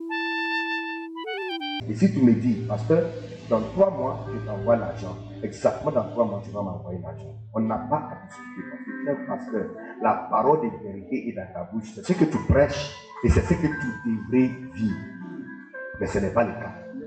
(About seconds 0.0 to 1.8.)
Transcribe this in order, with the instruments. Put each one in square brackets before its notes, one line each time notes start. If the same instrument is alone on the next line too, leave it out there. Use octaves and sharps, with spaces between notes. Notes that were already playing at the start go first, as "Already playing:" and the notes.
Already playing: [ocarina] E4
[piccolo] A5
B5
[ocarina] A4 [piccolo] F#5
[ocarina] G4
[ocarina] F#4 [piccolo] A5
[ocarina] E4 [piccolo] G5
[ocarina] D4 [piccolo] G5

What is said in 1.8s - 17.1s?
Et si tu me dis, pasteur, dans trois mois, je t'envoie l'argent. Exactement dans trois mois, tu vas m'envoyer l'argent. On n'a pas à discuter parce que, pasteur, la parole de vérité est dans ta bouche. C'est ce que tu prêches et c'est ce que tu devrais vivre. Mais ce n'est pas le cas.